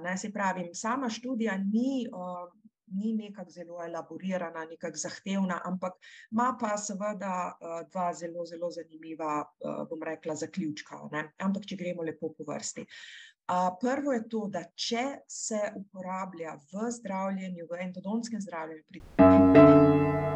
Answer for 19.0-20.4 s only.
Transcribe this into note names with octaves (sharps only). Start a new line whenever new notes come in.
F#2 E5
F#2
D3 E5